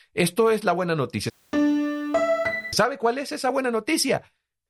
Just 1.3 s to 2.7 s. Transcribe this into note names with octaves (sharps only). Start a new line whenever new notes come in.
D4
E5
B6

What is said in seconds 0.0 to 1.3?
Esto es la buena noticia.